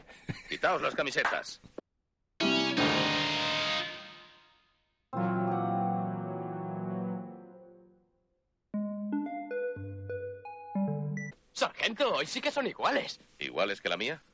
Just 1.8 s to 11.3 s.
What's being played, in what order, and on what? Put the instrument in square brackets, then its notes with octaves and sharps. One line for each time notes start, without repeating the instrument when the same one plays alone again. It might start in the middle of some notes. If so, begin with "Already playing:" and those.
[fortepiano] C3 G3 E4 [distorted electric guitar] C#4
[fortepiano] G#1 D2 [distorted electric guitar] D#4 F4
[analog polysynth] A#2 E3 F#3 [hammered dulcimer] C4 F4
[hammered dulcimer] G4 F#5
[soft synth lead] G#3
D4
F5
B4
G2
B4
G#5
G3
D3
B6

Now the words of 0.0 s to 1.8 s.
Quitaos las camisetas.